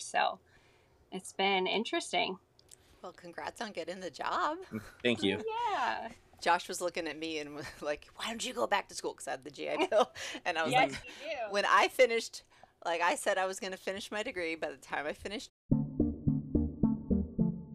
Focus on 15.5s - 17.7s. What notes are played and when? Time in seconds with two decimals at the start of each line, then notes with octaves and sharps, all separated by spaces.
15.71 D3 A3 C4
16.00 D#2 A#3 D4
16.27 D3 A3 C4
16.55 D#2 A#3 D4
16.83 D3 A3 C4
17.10 D#2 G3 A#3
17.38 D3 F3 A3